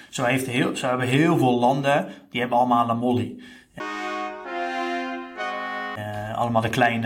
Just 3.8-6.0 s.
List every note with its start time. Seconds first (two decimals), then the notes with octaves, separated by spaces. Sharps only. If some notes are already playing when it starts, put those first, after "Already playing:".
Already playing: G#3 D#4 F#4
4.47 C4 F4
5.37 G#3 C4 F#4 D#5 F#5